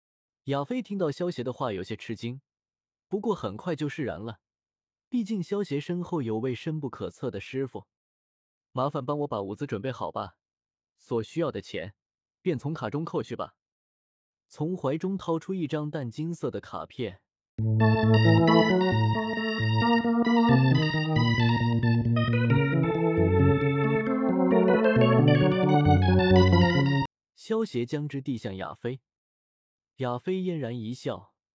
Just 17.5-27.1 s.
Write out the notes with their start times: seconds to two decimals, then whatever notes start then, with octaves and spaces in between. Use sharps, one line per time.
17.58 A2
17.80 A3 A5
18.03 A2
18.14 A#5
18.25 E3
18.48 A3 B5
18.70 F#3
18.81 A#5
18.92 A2
19.15 A3
19.37 A3
19.59 A2
19.82 A#3
20.04 A#3
20.25 A#3 B5
20.37 A#5
20.49 C3 A5
20.71 D#3 B5
20.82 A#5
20.94 D#3
21.16 A#2 B5
21.38 A#2 A5
21.49 A#5
21.60 A#2
21.83 A#2 A5
22.05 A#2
22.16 D#5
22.28 A#2
22.33 B4
22.50 C#3 A#4
22.72 E3
22.83 A4
22.95 E3
23.17 F#2
23.39 C#3
23.61 C#3
23.84 A3
24.07 C4
24.29 F#3
24.51 A3 A#4
24.68 B4
24.74 A3
24.84 C5
24.96 B2
25.01 C#5
25.19 D3
25.28 D5
25.35 C#5
25.41 F#3
25.52 D5
25.63 D3
25.69 F#5
25.85 F#2 F#5
26.02 G#5
26.08 F#3
26.19 A5
26.30 F#2
26.36 B5
26.53 F3 B5
26.61 A#5
26.70 C#3 B5
26.86 A#5